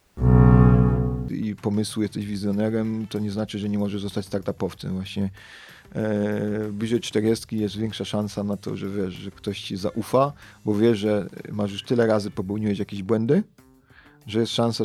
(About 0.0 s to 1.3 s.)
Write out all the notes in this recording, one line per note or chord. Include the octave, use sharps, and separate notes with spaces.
B1 C#3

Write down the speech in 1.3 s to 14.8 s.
i pomysłu, jesteś wizjonerem, to nie znaczy, że nie możesz zostać startupowcem. Właśnie e, bliżej 40 jest większa szansa na to, że wiesz, że ktoś ci zaufa, bo wie, że masz już tyle razy popełniłeś jakieś błędy, że jest szansa,